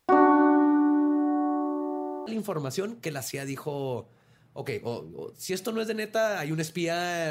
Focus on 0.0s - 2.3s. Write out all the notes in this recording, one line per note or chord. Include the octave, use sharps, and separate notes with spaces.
D4 F#4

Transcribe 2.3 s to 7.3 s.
la información que la CIA dijo, ok, o- si esto no es de neta, hay un espía